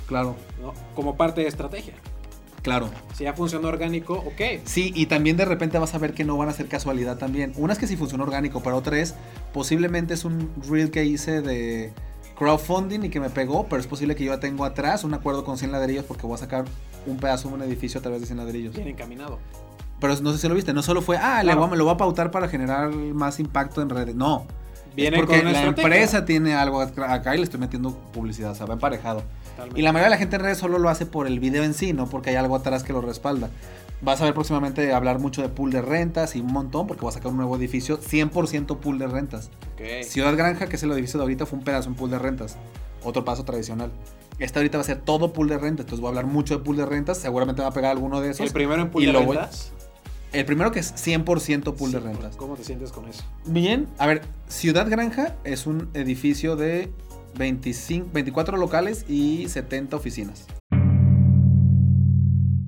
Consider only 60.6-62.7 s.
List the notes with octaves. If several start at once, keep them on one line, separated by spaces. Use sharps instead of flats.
F#2 C3 G3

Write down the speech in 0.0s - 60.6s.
claro, ¿no? Como parte de estrategia. claro. Si ya funciona orgánico, ok. Sí, y también de repente vas a ver que no van a ser casualidad también. Una es que sí funciona orgánico, pero otra es, posiblemente es un reel que hice de crowdfunding y que me pegó, pero es posible que yo ya tengo atrás un acuerdo con 100 ladrillos porque voy a sacar un pedazo de un edificio a través de 100 ladrillos. Bien encaminado. pero no sé si lo viste, no solo fue, ah, le Claro. voy a- me lo voy a pautar para generar más impacto en redes. No. Viene porque con la empresa tiene algo acá y le estoy metiendo publicidad, o sea, va emparejado. Totalmente. Y la mayoría de la gente en redes solo lo hace por el video en sí, no porque hay algo atrás que lo respalda. Vas a ver próximamente hablar mucho de pool de rentas y un montón, porque voy a sacar un nuevo edificio 100% pool de rentas. Ciudad Granja, que es el edificio de ahorita, fue un pedazo, un pool de rentas. Otro paso tradicional. Este ahorita va a ser todo pool de rentas, entonces voy a hablar mucho de pool de rentas, seguramente va a pegar alguno de esos. El primero en pool de rentas. El primero que es 100% pool de rentas. ¿Cómo te sientes con eso? Bien, a ver, Ciudad Granja es un edificio de 25, 24 locales y 70 oficinas.